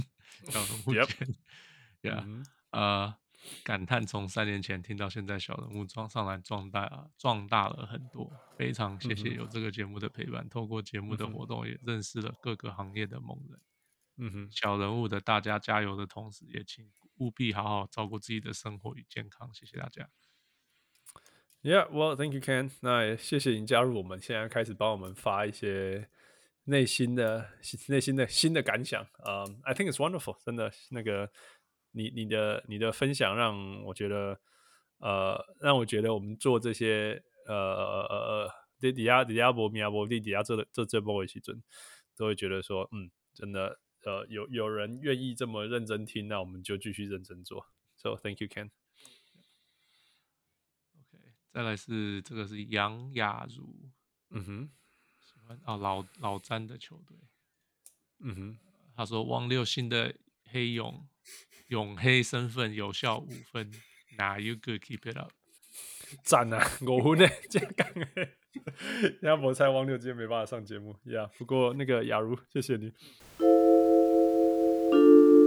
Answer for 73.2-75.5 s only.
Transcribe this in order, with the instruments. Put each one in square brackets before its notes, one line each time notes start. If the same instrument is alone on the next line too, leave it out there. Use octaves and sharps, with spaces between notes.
[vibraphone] E4 A4 C5 F5
D4 F4 A4